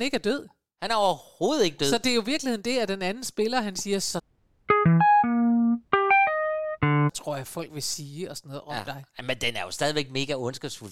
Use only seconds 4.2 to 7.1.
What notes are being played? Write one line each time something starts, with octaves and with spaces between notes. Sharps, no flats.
G#4
E3
G#5
A#3
G4
G5
D#5
D3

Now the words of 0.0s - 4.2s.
ikke er død. Han er overhovedet ikke død. Så det er jo virkeligheden det, at den anden spiller, han siger, så